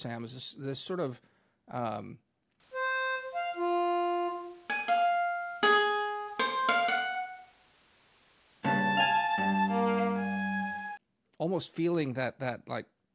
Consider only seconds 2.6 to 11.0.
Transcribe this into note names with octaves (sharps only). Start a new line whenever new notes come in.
C5
F5
F4
G#5
F5
G#4
C5
F5
F#5
G2 A#2 C#3 A5
F5 G#5
G2
A#3
G#5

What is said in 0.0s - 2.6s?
Sam, is this, this sort of um,